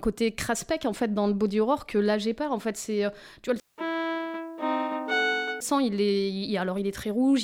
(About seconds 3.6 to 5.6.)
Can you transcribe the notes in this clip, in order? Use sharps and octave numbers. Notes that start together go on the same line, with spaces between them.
E4
C4 D#4
A4 F#5